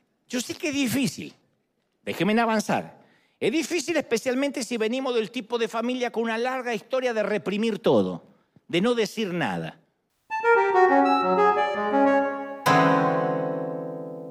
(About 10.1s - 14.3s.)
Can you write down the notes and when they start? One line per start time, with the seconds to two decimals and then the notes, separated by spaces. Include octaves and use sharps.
10.31 A5
10.44 A#4
10.56 G4
10.74 F#4
10.90 C#4
11.05 E6
11.23 F#3
11.37 G#4
11.57 D5
11.75 G#3
11.92 C#4
12.06 C#5
12.66 D3 E3 G#3 C4 C#4 F#4